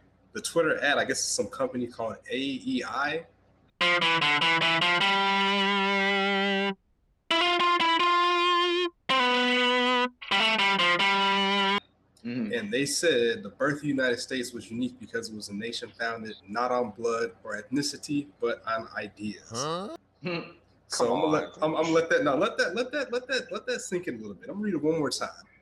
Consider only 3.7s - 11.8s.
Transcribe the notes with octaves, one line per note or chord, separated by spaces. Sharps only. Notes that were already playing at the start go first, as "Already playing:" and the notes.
F3
E3
D3
E3
E3
F3
G3
E4
F4
F4
E4
F4
C4
B3
G3
A3
G3
F3
G3